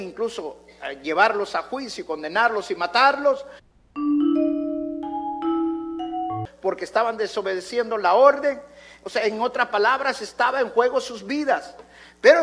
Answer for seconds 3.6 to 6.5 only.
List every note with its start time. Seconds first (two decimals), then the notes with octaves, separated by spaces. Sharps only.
3.96 D4
4.20 E4
4.36 D#5
5.03 G#5
5.42 E4
5.99 F#5
6.30 A2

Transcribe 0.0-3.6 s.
incluso eh, llevarlos a juicio, condenarlos y matarlos